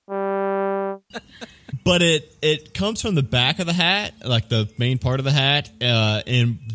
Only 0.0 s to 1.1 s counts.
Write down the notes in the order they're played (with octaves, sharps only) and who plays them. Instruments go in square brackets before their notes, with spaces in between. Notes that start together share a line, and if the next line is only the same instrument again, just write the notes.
[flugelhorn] G3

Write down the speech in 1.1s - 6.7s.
but it it comes from the back of the hat, like the main part of the hat, uh, and